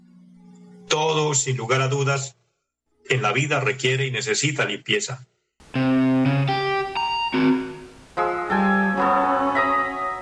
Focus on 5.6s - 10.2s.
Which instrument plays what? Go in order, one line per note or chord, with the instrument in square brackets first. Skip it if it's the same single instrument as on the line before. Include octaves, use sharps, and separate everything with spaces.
[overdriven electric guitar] C3
C#3
G4
A#5
C4 F#4
[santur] F3 G#3 E6
[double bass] G3 [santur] A4 G5 G#5
[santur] F#3 B3 A4 [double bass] C#4
[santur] E5 A#5 D#6